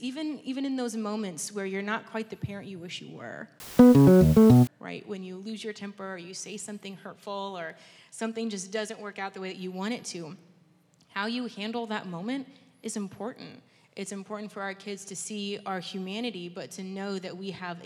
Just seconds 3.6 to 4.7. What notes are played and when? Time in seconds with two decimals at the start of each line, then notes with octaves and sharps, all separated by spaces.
3.79 B3
3.95 C#3
4.07 F#3
4.21 D#2
4.37 A3
4.50 B2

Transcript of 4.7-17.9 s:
right? When you lose your temper, or you say something hurtful, or something just doesn't work out the way that you want it to, how you handle that moment is important. It's important for our kids to see our humanity, but to know that we have